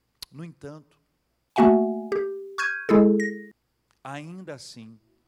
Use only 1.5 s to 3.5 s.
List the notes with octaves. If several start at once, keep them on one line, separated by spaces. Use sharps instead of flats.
A3 A#3 F#4 E5 F#5 G#5
G4
C#6 F6 G6 G#6 D#7
G#3 E4 G#4 A4
A#6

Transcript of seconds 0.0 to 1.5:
No entanto,